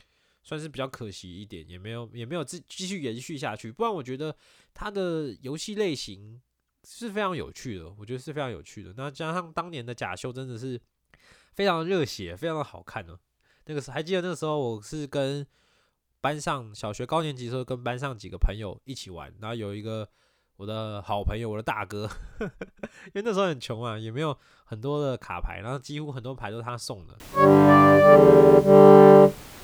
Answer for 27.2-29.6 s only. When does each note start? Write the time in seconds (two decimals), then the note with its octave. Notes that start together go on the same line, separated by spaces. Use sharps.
27.34 G2 D3 G3 C#5
27.67 D5
27.98 E2 D3 G3
28.62 D3 G3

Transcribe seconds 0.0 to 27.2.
算是比较可惜一点，也没有也没有继继续延续下去。不然我觉得它的游戏类型。是非常有趣的，我觉得是非常有趣的。那加上当年的假修真的是非常热血，非常的好看呢。那个时候还记得那个时候，我是跟班上小学高年级的时候，跟班上几个朋友一起玩。然后有一个我的好朋友，我的大哥，因为那时候很穷啊，也没有很多的卡牌，然后几乎很多牌都是他送的。